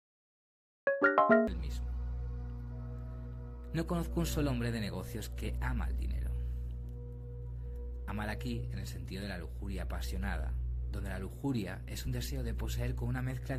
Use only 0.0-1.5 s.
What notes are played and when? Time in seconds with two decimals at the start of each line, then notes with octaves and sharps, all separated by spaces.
0.87 C#5
1.02 D4 G4 C#5 F6 F#6 A#6
1.18 D#5 F5 G#5 C6 C#6 E6
1.29 A#3 G#4 E5 F6 A#6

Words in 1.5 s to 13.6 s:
el mismo. No conozco un solo hombre de negocios que ama el dinero. Amar aquí en el sentido de la lujuria apasionada, donde la lujuria es un deseo de poseer con una mezcla